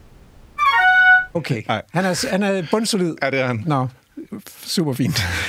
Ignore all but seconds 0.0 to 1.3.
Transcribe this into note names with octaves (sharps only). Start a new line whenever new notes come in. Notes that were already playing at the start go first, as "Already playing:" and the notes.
D6
C#6
A#5
F#5